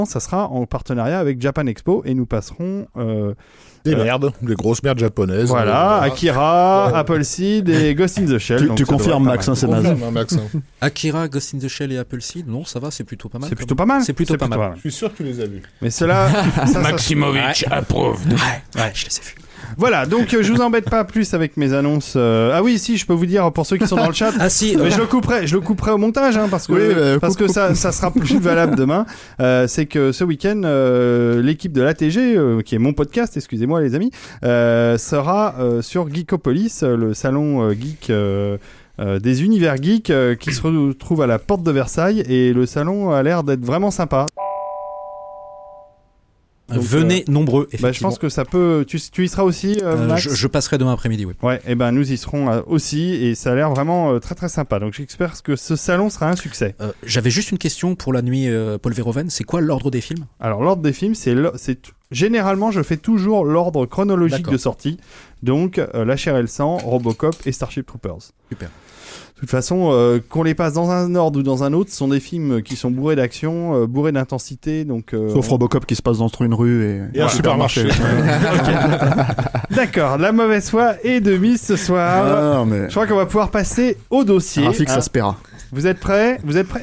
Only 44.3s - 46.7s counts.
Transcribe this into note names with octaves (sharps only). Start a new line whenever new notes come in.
D5 F#5 G5 B5